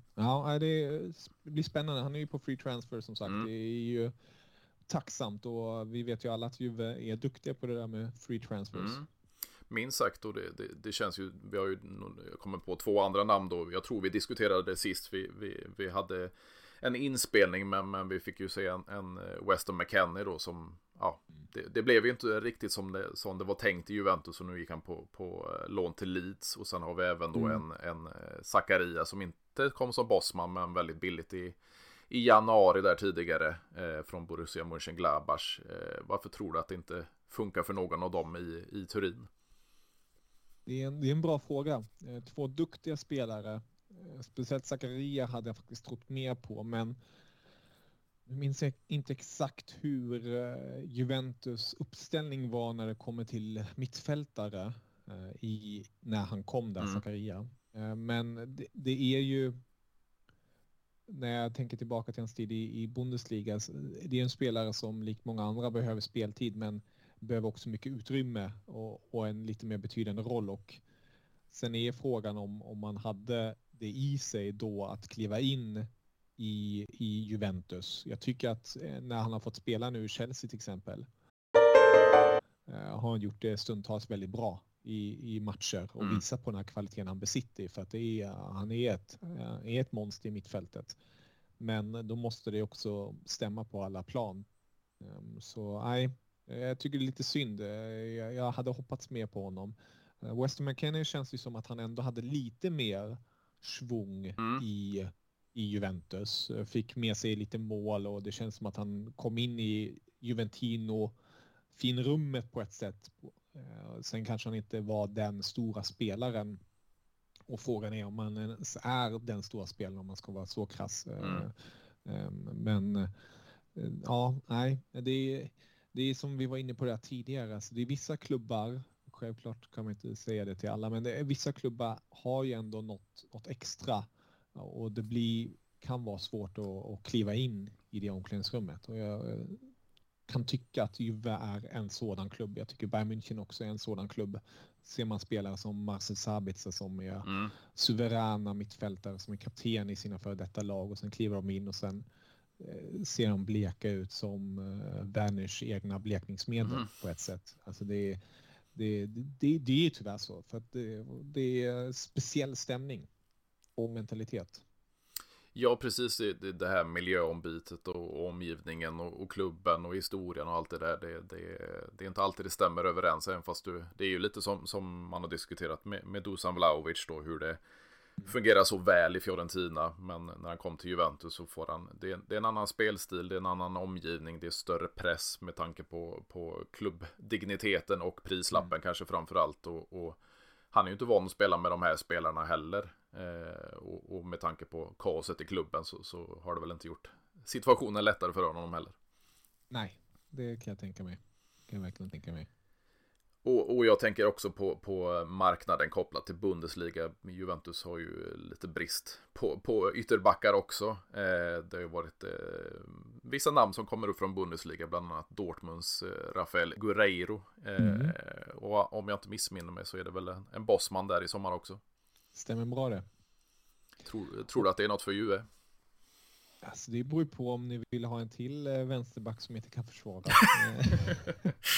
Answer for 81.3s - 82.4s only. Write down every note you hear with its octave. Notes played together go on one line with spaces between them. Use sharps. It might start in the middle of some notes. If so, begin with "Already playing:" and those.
A#4 D5
A4 C5
C5 D#5
D5 F#5